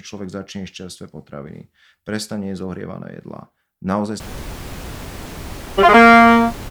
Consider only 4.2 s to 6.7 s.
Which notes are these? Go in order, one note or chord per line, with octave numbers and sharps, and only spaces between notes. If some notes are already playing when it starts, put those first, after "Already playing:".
G3
F4
G#3
A#3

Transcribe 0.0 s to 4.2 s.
človek začne jesť čerstvé potraviny, prestane jesť zohrievané jedlá, naozaj